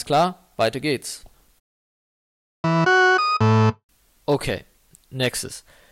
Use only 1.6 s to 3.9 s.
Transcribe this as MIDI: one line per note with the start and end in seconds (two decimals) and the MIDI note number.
2.64 2.84 52
2.86 3.17 66
3.18 3.36 87
3.41 3.69 45